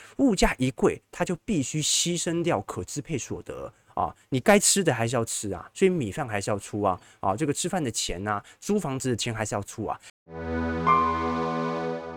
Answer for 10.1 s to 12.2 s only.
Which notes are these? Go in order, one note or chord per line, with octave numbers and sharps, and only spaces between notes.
E2 B3
C6 D6